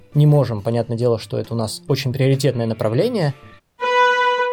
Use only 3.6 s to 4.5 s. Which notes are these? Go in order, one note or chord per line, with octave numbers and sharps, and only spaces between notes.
B4